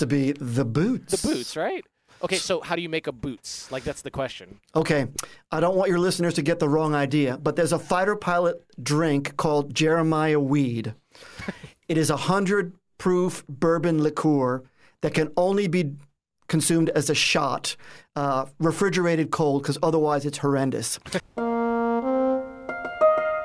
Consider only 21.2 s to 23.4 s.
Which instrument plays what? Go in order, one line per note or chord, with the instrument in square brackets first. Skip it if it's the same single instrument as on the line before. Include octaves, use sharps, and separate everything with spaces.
[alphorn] A#3 [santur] F5
[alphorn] C4
[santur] F5
F5
D#5
F5